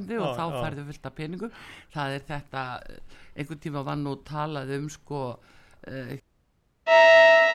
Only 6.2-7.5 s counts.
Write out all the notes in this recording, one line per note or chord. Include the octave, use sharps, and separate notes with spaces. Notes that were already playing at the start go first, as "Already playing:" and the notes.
E5 A#5